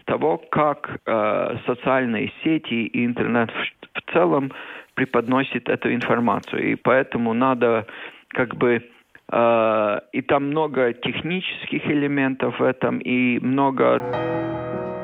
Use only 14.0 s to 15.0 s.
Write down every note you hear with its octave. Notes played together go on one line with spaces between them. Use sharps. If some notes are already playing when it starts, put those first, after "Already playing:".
Already playing: C#2 B2
E2 D#5
E2
E2
F#3